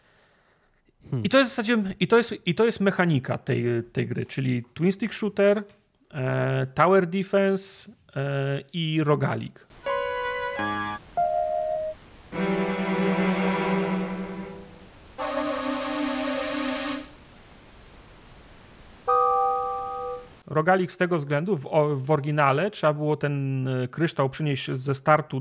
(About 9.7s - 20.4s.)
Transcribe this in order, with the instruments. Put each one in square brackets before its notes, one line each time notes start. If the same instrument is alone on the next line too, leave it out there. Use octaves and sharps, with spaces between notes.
[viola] B4 [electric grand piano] C#5 B5 C6
[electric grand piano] G#2 [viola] G#5 D6
[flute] D#5 [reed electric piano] F5
[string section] E3 F#3 G3
[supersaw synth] C4 D4 C#5 D#5
[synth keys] B4 G5 D6 D#6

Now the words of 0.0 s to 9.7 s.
Hmm. I to jest w zasadzie, i to jest, i to jest mechanika tej, tej gry, czyli twin stick shooter, e, tower defense e, i rogalik.